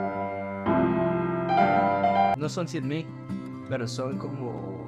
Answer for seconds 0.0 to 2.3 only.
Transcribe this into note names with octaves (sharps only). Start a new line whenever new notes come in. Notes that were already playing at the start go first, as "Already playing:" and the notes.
Already playing: G2 G3 F5
C2 C3 F3
G5
G2 G3 F5
F5
G5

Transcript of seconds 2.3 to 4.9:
No son 100 mil, pero son como...